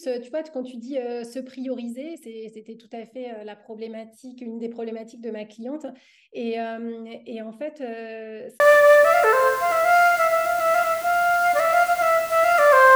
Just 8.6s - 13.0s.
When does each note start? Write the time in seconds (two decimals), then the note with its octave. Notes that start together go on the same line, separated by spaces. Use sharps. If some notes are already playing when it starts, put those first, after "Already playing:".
Already playing: D5
9.05 E5
9.14 F5
9.24 A4
9.33 C5
9.60 F5
9.72 E5
9.85 F5
10.18 E5
10.31 E5
10.46 F5
10.60 E5
10.74 F5
10.84 E5
11.03 F5
11.54 D5
11.60 E5
11.73 F5
11.87 F5
11.98 F5
12.02 E5
12.30 E5
12.44 F5
12.58 D5
12.73 C5